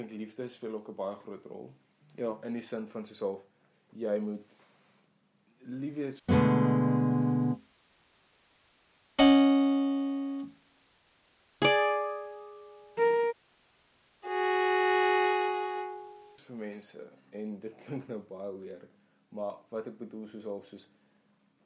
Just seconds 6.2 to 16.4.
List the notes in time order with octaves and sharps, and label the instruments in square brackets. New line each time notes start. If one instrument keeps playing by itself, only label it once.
[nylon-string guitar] B2 D3 G#3 A3 B3
[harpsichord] C#4 D#5 F#5
[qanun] G#4 D5
[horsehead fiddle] A#4
[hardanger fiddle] F#4 G#4